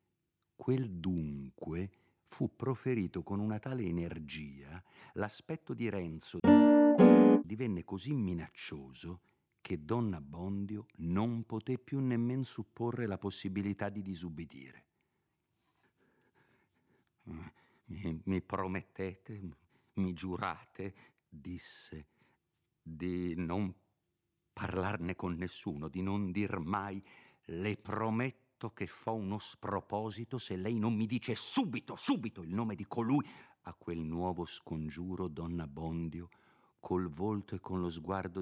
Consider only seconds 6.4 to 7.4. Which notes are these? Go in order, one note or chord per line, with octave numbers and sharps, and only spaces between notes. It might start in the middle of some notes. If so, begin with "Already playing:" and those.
A#3 D4
F#3 G#3 A#3 B3 D4